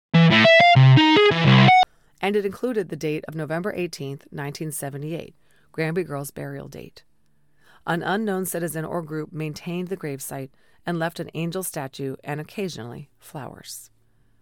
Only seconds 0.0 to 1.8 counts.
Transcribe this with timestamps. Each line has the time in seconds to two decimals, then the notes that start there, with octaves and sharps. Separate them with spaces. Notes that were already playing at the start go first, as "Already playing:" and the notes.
0.15 E3
0.31 A2
0.45 E5
0.61 F5
0.76 C3
0.97 D#4
1.17 G#4
1.31 E3
1.46 C2
1.68 F#5